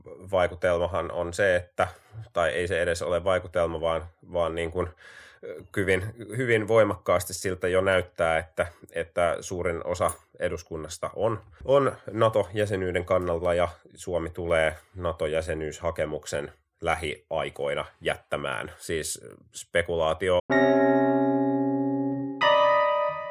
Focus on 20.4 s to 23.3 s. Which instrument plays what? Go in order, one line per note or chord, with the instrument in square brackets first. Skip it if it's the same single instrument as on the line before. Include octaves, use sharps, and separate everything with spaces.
[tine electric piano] C3 C#4 A#6
D5 D#5 A#5 B5 D#6